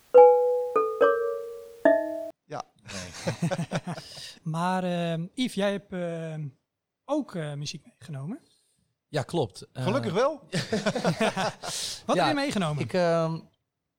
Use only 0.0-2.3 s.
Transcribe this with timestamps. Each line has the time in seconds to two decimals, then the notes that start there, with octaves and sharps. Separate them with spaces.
0.14 B4 G#5
0.76 A4
1.01 A#4 C#5 D6
1.85 D#4 D#5 E5